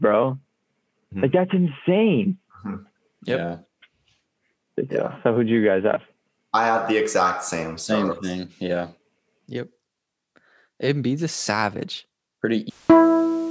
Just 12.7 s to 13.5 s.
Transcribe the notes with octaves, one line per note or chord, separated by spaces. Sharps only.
E4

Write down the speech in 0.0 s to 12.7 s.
bro. Mhm. Like that's insane. Yeah, Yeah. So who'd you guys have? I had the exact same. same So thing. Yeah, Yep. Embiid's a savage. Pretty